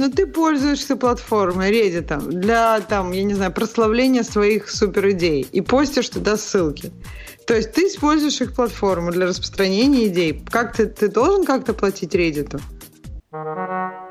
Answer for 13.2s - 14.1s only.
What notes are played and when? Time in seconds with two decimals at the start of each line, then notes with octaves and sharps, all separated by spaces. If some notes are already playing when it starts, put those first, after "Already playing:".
13.33 D#3
13.44 D#3
13.56 F#3
13.67 F#3